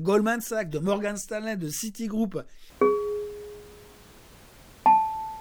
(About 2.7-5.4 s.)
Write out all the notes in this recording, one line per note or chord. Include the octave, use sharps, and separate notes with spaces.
G#4
A5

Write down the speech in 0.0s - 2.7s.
Goldman Sachs, de Morgan Stanley, de Citigroup.